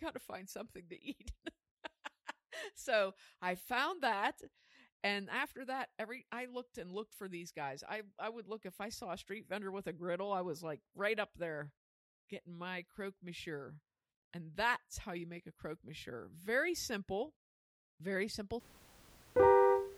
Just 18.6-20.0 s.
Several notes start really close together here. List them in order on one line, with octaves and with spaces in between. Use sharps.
B4 G4 A#5